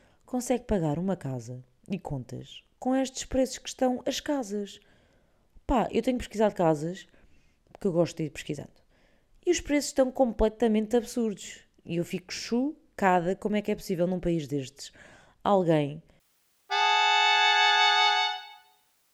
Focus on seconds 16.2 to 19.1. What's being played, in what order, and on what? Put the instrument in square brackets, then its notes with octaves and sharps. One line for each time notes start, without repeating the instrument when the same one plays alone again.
[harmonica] G#4 F#5 A5